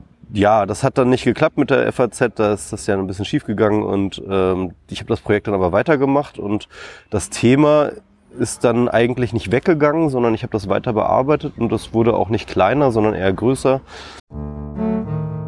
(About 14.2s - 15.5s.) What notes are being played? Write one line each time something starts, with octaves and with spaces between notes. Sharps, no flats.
D2
F#3 A3
A2 D#3